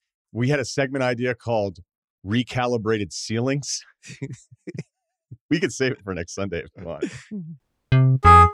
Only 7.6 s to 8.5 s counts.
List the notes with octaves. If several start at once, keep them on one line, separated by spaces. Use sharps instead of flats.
C3
F2 G#4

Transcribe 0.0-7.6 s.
we had a segment idea called recalibrated ceilings. we could save it for next Sunday if you want.